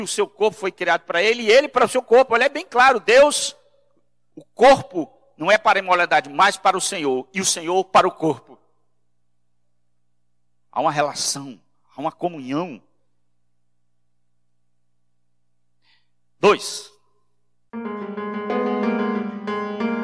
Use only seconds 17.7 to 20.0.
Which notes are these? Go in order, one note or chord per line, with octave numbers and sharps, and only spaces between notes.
A#3
G#3
G3
G#3
G#3
G#3 B3
G#3
G3 A#3
G#3
G3
G#3
G3 A#3